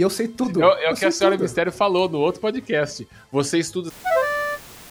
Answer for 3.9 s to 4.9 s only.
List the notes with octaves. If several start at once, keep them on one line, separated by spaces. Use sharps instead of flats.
F#5
E5
C5
D5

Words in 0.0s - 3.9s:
eu sei tudo. é, o- é Eu o que a senhora tudo. Mistério falou no outro podcast. Você estuda